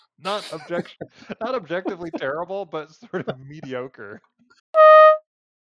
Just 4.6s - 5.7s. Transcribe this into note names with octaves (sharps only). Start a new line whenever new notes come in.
D#5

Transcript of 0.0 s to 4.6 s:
Not object not objectively terrible, but sort of mediocre.